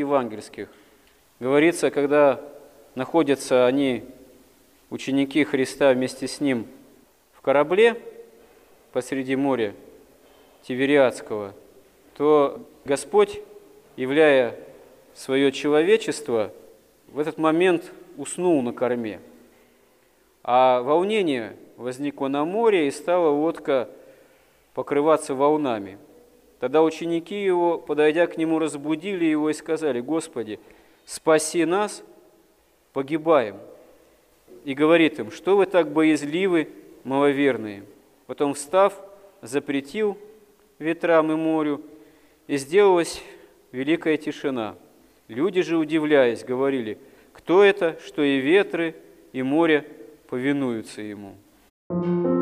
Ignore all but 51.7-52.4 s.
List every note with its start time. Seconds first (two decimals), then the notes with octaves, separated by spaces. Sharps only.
51.90 F3
52.24 C4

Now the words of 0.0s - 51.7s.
евангельских– Говорится, когда находятся они, ученики Христа, вместе с Ним в корабле посреди моря Тивериадского, то Господь, являя свое человечество, в этот момент уснул на корме. А волнение возникло на море, и стала лодка покрываться волнами. Тогда ученики его, подойдя к нему, разбудили его и сказали, «Господи, спаси нас, погибаем. И говорит им, что вы так боязливы, маловерные. Потом, встав, запретил ветрам и морю, и сделалась великая тишина. Люди же, удивляясь, говорили, кто это, что и ветры, и море повинуются ему.